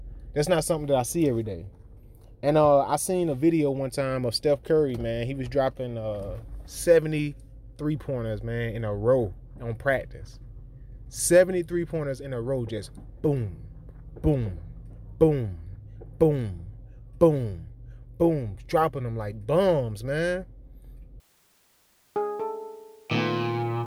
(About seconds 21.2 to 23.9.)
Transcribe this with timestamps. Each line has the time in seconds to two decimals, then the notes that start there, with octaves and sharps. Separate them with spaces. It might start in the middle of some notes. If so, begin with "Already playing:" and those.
22.16 G#4
22.39 A4
23.11 A#2 D#3 A3 B3